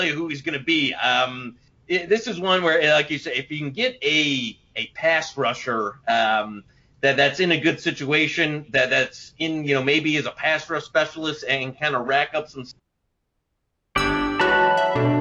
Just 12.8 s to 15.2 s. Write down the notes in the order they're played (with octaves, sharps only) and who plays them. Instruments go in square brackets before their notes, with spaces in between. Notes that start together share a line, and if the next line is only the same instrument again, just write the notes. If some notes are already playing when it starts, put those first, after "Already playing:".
[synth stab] G1 E6 G#6 [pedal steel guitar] D4 G4 D5
[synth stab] E3 G#3 F#4 [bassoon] F#3 [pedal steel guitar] A5 B5 F#6
[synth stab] E5
[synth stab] B2 [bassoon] A3 [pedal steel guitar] D4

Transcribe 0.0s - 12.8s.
you who he's going to be. Um, it, this is one where, like you say, if you can get a a pass rusher um, that that's in a good situation, that that's in you know maybe as a pass rush specialist and kind of rack up some